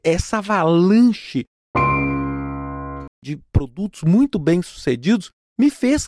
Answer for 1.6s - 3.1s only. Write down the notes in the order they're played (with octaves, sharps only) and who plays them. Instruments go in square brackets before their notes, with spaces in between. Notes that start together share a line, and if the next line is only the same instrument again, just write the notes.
[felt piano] C#2 C6 D7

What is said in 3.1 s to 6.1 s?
de produtos muito bem sucedidos me fez